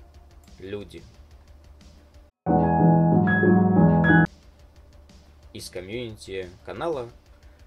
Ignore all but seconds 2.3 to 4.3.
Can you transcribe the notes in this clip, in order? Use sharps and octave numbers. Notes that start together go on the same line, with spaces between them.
E2 E3 G#3 F#5
G#5
E2 E3 G#3
G#2 F#3
G#6
G#2 F#3
E2 E3 G#3
G#6
E3 F#6